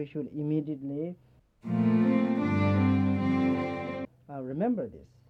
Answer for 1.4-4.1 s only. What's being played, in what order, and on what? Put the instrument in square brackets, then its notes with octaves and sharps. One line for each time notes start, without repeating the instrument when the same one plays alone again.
[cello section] A#2 F3 A3
C4
G2 D3 G3 D4
C4
F2 D3 G3 C4
C4